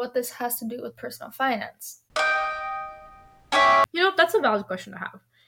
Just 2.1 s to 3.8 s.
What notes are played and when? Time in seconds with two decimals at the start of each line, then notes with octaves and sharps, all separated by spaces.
2.16 D#5 G5
3.52 C#4 G4 C#5 E5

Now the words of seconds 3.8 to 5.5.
You know, that's a valid question to have.